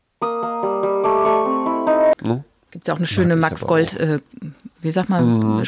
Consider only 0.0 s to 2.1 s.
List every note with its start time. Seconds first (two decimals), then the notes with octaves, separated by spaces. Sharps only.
0.21 A#3 D#6
0.43 A#3
0.63 G3
0.83 G3
1.04 A3 D6
1.25 A3 C#6
1.45 C4
1.66 E4
1.87 D#4